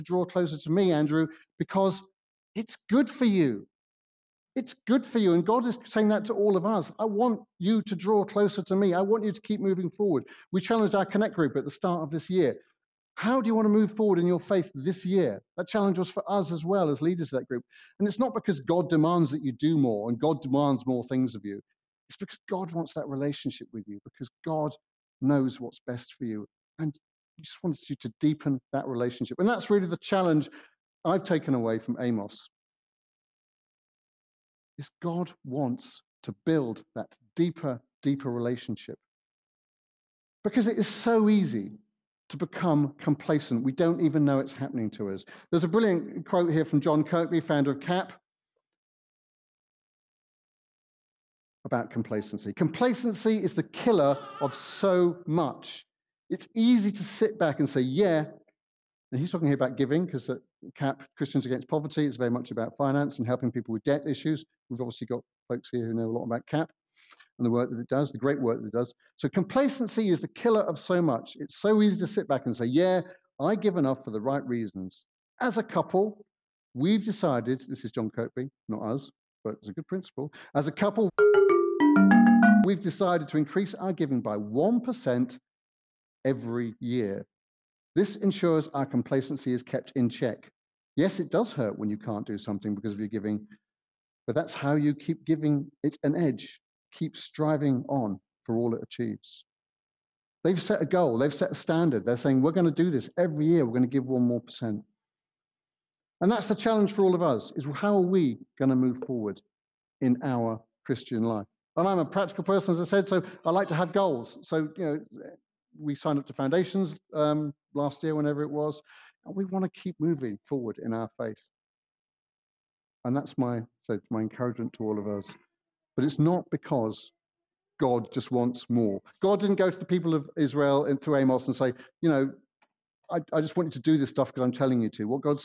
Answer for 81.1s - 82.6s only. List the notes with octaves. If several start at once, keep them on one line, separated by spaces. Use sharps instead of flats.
G#4
G4
F4
D4
G3
A#3
A#3
G#3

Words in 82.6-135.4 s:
we've decided to increase our giving by 1% every year. This ensures our complacency is kept in check. Yes, it does hurt when you can't do something because of your giving, but that's how you keep giving it an edge, keep striving on for all it achieves. They've set a goal, they've set a standard. They're saying, we're going to do this every year, we're going to give one more percent. And that's the challenge for all of us is how are we going to move forward in our Christian life? And I'm a practical person, as I said, so I like to have goals. So, you know, we signed up to foundations um, last year, whenever it was, and we want to keep moving forward in our faith. And that's my so my encouragement to all of us. But it's not because God just wants more. God didn't go to the people of Israel and through Amos and say, you know, I, I just want you to do this stuff because I'm telling you to. What God's